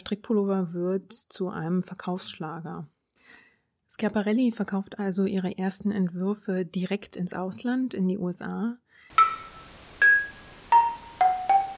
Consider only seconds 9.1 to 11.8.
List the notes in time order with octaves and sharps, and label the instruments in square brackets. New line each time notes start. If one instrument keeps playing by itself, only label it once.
[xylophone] E6
G#6
A#5
F#5
G5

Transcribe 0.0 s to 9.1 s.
Strickpullover wird zu einem Verkaufsschlager. Schiaparelli verkauft also ihre ersten Entwürfe direkt ins Ausland, in die USA.